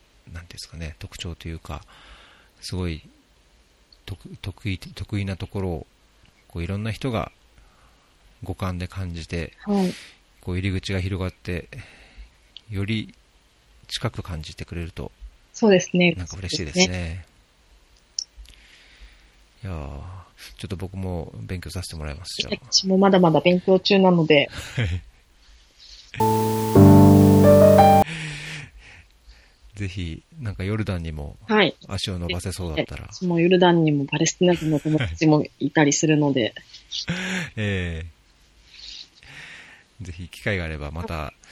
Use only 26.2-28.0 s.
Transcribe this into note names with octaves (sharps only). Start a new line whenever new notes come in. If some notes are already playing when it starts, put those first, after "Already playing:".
Already playing: A2 A3 A5
G2 D3 A3
D5
D#5
G5